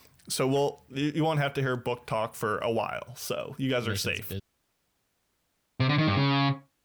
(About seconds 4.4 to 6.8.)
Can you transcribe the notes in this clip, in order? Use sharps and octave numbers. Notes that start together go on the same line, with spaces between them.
C3
D3
D#3
G2
C#3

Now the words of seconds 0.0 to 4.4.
so we'll you, won't have to hear book talk for a while. So you guys are safe.